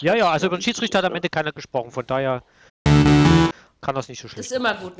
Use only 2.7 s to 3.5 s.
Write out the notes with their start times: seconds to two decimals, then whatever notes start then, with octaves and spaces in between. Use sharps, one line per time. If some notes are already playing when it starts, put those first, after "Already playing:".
2.86 D2 D3
3.06 D2 D3
3.25 E2 E3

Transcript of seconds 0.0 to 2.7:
Ja, ja, also über den Schiedsrichter hat am Ende keiner gesprochen, von daher